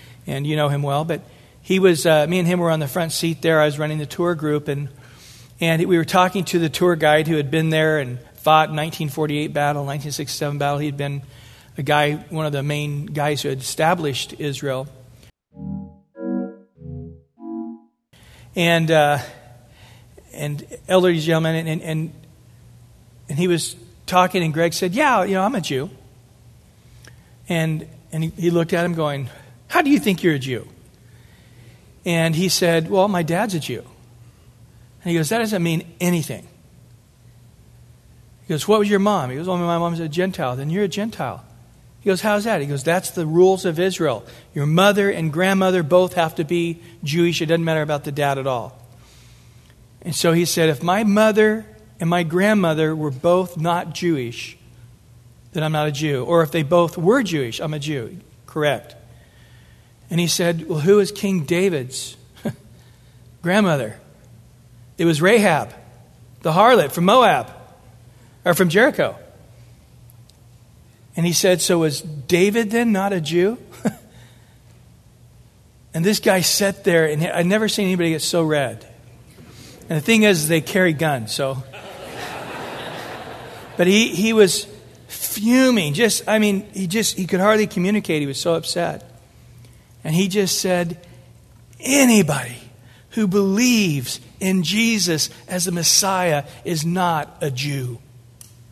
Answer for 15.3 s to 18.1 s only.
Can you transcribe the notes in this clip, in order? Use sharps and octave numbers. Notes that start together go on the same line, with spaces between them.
E2 D#3 G3 C#4
G3 B3 E4 A#4 C#5
E2 C#3 E3
A#3 C#4 E4